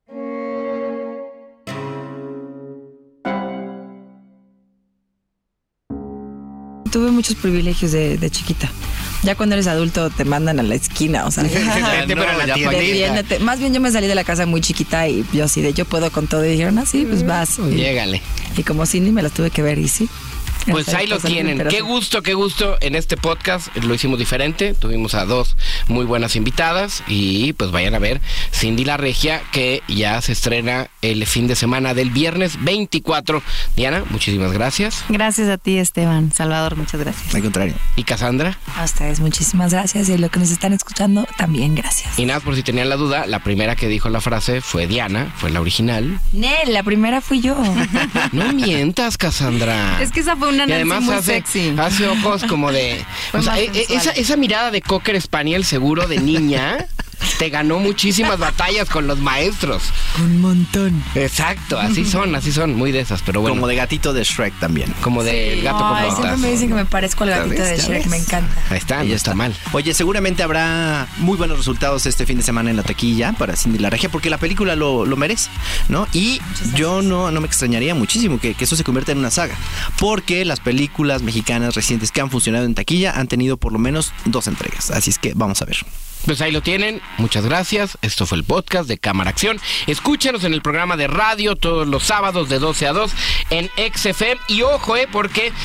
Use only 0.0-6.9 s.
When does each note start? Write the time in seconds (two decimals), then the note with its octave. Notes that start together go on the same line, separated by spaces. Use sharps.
0.11 A#3 C#4
1.67 C#3 C4 E4
3.25 G3 C4 E4 F5 F#5
5.90 C#2